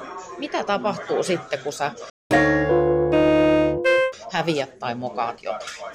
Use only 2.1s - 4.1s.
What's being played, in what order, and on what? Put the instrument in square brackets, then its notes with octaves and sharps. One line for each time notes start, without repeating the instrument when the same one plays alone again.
[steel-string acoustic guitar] D2 C#5 F5 [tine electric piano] D#4 A#6
[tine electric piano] F4 B4
[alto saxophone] D#4
C5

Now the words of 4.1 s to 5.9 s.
häviät tai mokaat jotain?